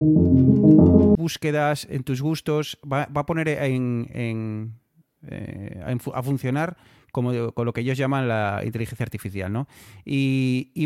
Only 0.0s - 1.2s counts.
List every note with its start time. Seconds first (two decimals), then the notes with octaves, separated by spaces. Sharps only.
0.01 D#3
0.16 F2
0.32 C3
0.48 G#3
0.63 D#3
0.78 F2
0.94 G#3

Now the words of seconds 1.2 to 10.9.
búsquedas, en tus gustos, va, a poner en, a funcionar como con lo que ellos llaman la inteligencia artificial, ¿no? Y,